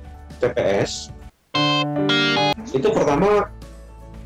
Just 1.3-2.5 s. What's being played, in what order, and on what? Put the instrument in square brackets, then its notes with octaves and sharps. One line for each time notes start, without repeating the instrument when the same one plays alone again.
[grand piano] D3 [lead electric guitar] C5
[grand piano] G3 D4
[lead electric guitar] A#3
[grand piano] D3 [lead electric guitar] G#4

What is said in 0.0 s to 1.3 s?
TPS